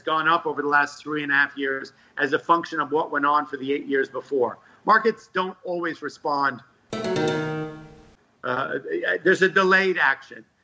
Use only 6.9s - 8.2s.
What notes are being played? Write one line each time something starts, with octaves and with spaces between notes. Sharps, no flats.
A3
F#3
D#3
D#3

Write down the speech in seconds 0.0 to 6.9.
gone up over the last three and a half years as a function of what went on for the eight years before. Markets don't always respond.